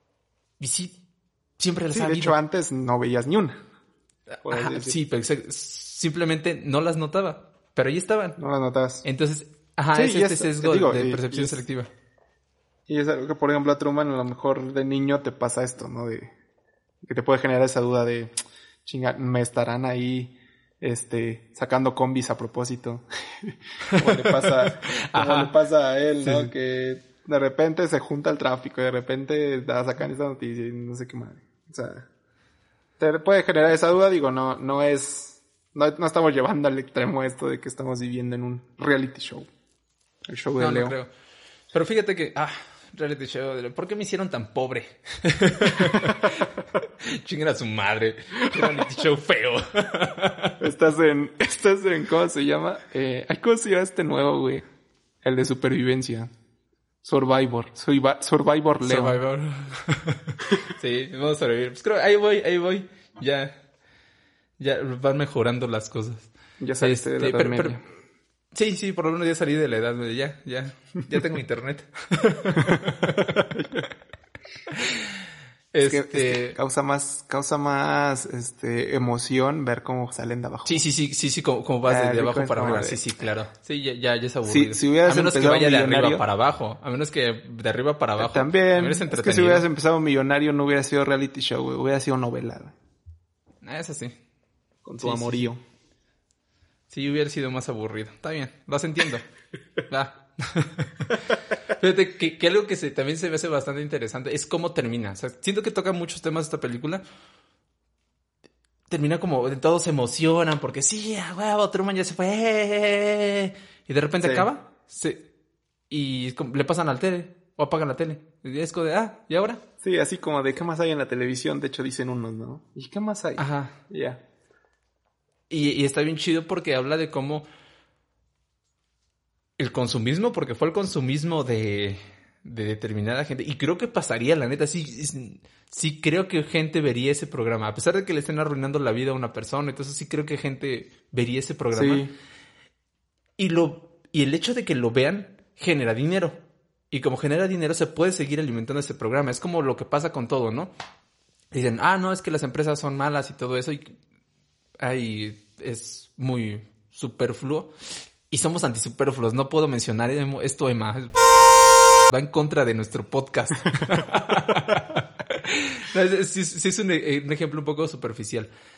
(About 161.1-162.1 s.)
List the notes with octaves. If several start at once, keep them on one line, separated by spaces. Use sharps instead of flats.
A#4 C5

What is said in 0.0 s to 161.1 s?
Y sí, siempre las sí, ha de hecho, antes no veías ni una. sí, pero simplemente no las notaba. Pero ahí estaban. No las notabas. Entonces, ajá, es este sesgo de percepción selectiva. Y es algo que, por ejemplo, a Truman a lo mejor de niño te pasa esto, ¿no? De que te puede generar esa duda de, chinga, me estarán ahí, este, sacando combis a propósito. como le pasa, como le pasa a él, ¿no? Que de repente se junta el tráfico y de repente da, sacan esta noticia y no sé qué madre. O sea, te puede generar esa duda, digo, no, no es, no, no estamos llevando al extremo esto de que estamos viviendo en un reality show. El show de Leo. creo. Pero fíjate que, ah, reality show. ¿Por qué me hicieron tan pobre? Chingan a su madre. Reality show feo. estás en, estás en, ¿cómo se llama? Eh, ¿Cómo se llama este nuevo, güey? El de supervivencia. Survivor. Survivor Leo. Survivor. sí, vamos a sobrevivir. Pues creo, ahí voy, ahí voy. Ya. Ya van mejorando las cosas. Ya saliste de la este, Sí, sí, por lo menos ya salí de la edad, ya, ya, ya tengo internet. este... causa más, causa más, este, emoción ver cómo salen de abajo. Sí, sí, sí, sí, sí, como, vas de, abajo para arriba. Sí, sí, claro. Sí, ya, ya, ya es aburrido. Si, a menos que vaya de arriba para abajo. A menos que de arriba para abajo. También. Es, que si hubieras empezado millonario no hubiera sido reality show, güey. Hubiera sido novela, Ah, eso sí. Con tu amorío. Sí, hubiera sido más aburrido. Está bien, los entiendo. Va. Fíjate que, algo que se, también se me hace bastante interesante es cómo termina. O sea, siento que toca muchos temas esta película. Termina como todos se emocionan porque sí, a huevo, Truman ya se fue. Y de repente acaba. y le pasan al tele o apagan la tele. Y es como de, ah, ¿y ahora? Sí, así como de, ¿qué más hay en la televisión? De hecho, dicen unos, ¿no? ¿Y qué más hay? Ajá. Ya. Y, está bien chido porque habla de cómo el consumismo, porque fue el consumismo de, de determinada gente. Y creo que pasaría, la neta, sí, sí creo que gente vería ese programa. A pesar de que le estén arruinando la vida a una persona, entonces sí creo que gente vería ese programa. Y, lo, y el hecho de que lo vean genera dinero. Y como genera dinero, se puede seguir alimentando ese programa. Es como lo que pasa con todo, ¿no? Dicen, ah, no, es que las empresas son malas y todo eso. Y ahí es muy superfluo. Y somos antisuperfluos. No puedo mencionar esto, Emma.